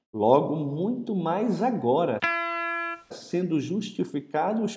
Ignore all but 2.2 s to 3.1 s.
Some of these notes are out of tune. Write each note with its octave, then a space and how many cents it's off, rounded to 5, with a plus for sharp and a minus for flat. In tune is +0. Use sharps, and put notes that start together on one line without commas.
E4 +45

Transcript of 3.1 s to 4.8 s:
sendo justificados